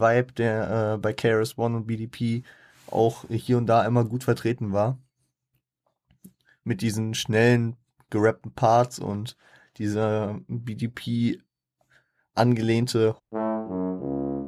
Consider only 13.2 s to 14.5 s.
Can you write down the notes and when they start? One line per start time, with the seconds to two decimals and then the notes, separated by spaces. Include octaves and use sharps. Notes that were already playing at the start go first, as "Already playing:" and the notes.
13.33 A2
13.66 F#2
13.99 C#2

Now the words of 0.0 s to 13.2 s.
Vibe, der äh, bei KRS One und BDP auch hier und da immer gut vertreten war. Mit diesen schnellen, gerappten Parts und dieser BDP angelehnte